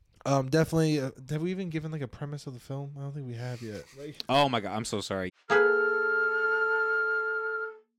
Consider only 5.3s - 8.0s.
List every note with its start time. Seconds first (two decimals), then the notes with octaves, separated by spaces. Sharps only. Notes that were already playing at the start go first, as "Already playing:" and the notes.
5.50 A#3 G#4 A4 B4 F6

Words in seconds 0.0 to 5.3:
um, definitely. Uh, have we even given like a premise of the film? I don't think we have yet. Like Oh my god, I'm so sorry.